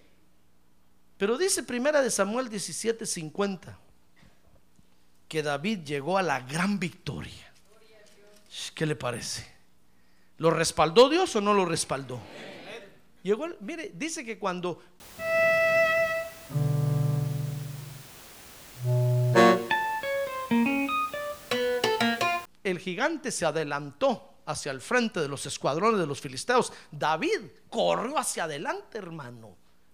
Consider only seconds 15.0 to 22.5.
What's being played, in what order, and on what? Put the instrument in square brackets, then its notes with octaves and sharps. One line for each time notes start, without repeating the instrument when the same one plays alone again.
[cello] E5
[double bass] B1 D3
[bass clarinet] B2
[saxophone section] A#2 F#3 [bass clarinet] A#3
[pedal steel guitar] A5
C#5
C5
A#3
C#4
D#6
D5
[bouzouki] B3
A4
A#3
F4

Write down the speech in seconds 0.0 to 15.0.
Pero dice primera de Samuel 17:50 que David llegó a la gran victoria. ¿Qué le parece? ¿Lo respaldó Dios o no lo respaldó? Llegó, mire, dice que cuando